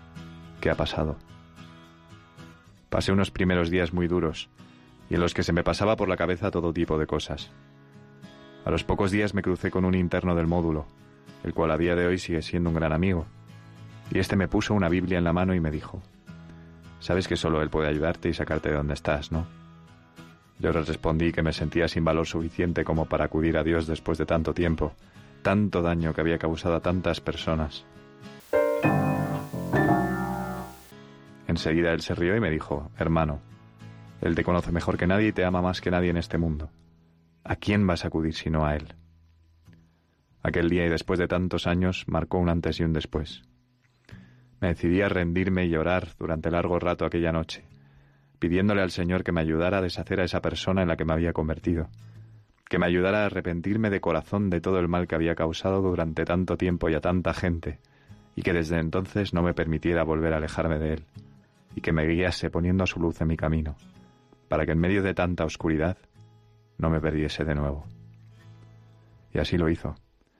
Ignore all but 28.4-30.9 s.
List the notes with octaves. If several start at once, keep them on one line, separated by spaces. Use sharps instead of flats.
D4 A#4 C5 D5
G#1 G2 D3 C4 A6 D#7
F1
C#2 D3 D#4 G4 A6
C2 F#3 F#4 F5 G#5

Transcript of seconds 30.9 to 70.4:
Enseguida él se rió y me dijo, Hermano, él te conoce mejor que nadie y te ama más que nadie en este mundo. ¿A quién vas a acudir sino a él? Aquel día y después de tantos años marcó un antes y un después. Me decidí a rendirme y llorar durante largo rato aquella noche, pidiéndole al Señor que me ayudara a deshacer a esa persona en la que me había convertido, que me ayudara a arrepentirme de corazón de todo el mal que había causado durante tanto tiempo y a tanta gente, y que desde entonces no me permitiera volver a alejarme de él, y que me guiase poniendo su luz en mi camino, para que en medio de tanta oscuridad no me perdiese de nuevo. Y así lo hizo